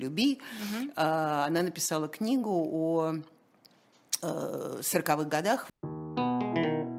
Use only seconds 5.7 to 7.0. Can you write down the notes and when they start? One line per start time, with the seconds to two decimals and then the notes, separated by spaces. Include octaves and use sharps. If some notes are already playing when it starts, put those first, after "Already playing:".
5.83 D#2
6.17 B2 B3
6.41 G#3
6.52 E3 E4
6.63 D#3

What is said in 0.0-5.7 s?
люби». Угу. Она написала книгу о 40-х годах